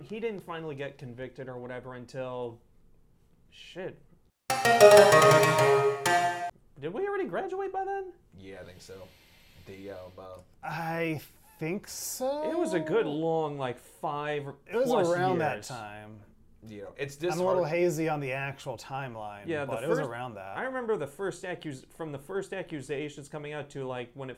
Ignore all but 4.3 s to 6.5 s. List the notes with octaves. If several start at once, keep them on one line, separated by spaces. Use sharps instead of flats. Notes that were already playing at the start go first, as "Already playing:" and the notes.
C4
A#3
G#3
G#3
G3
D#3
C#3
D#3
D#3
C#3
F3